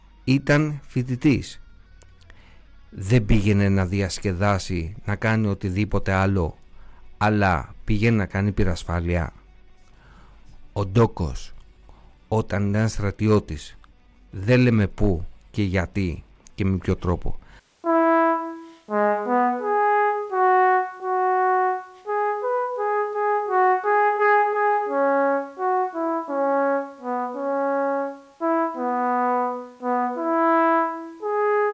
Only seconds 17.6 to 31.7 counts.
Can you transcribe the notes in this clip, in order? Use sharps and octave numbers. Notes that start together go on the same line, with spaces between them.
E4
G#3
B3
G#4
F#4
F#4
G#4
B4
G#4
G#4
F#4
G#4
G#4
G#4
C#4
F#4
E4
C#4
B3
C#4
E4
B3
B3
E4
G#4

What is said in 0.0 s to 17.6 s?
ήταν φοιτητής δεν πήγαινε να διασκεδάσει, να κάνει οτιδήποτε άλλο, αλλά πήγαινε να κάνει πυρασφάλεια. Ο Ντόκος όταν ήταν στρατιώτης δεν λέμε πού και γιατί και με ποιο τρόπο